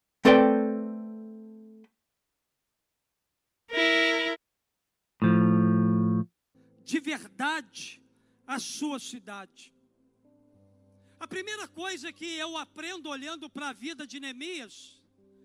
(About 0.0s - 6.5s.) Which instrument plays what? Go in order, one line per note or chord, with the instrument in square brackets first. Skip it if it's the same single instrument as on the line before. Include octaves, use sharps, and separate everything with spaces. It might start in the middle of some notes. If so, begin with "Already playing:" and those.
[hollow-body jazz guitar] A3 C4 A4 B4 D5 G5
[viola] E4 A#4
[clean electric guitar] A2 F3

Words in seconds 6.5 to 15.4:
de verdade a sua cidade? A primeira coisa que eu aprendo olhando para a vida de Neemias,